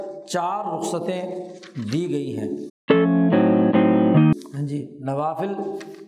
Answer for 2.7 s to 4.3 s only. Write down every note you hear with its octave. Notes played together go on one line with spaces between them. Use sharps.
F3 A3 C#4 A4
A2 F#3 C4 D#4
A2 F#3 C4 D#4
D#3 A#3 D#4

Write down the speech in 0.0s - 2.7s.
چار رخصتیں دی گئی ہیں۔